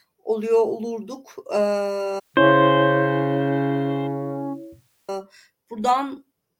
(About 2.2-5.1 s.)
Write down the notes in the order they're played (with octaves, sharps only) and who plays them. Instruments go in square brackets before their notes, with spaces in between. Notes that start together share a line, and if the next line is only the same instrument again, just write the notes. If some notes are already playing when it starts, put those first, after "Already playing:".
[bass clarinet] C#3 [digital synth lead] C#4 [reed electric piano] E4 C#5 [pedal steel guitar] C5